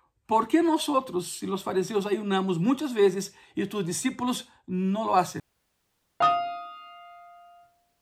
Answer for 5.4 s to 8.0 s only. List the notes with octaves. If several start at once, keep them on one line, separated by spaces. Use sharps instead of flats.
F5 D#6